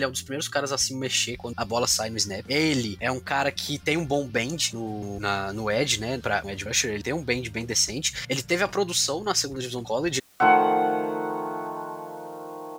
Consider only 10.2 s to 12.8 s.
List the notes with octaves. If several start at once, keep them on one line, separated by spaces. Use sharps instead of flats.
D#3 F3 A3 F#5